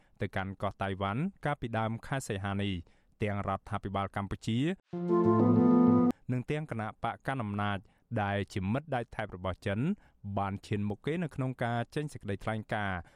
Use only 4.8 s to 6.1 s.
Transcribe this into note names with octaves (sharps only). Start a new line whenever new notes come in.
F3
A3 F4
A2 F4
F3 B3
A3 B3
F3
A2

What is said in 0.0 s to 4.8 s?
ទៅកាន់កោះតៃវ៉ាន់កាលពីដើមខែសីហានេះទាំងរដ្ឋាភិបាលកម្ពុជា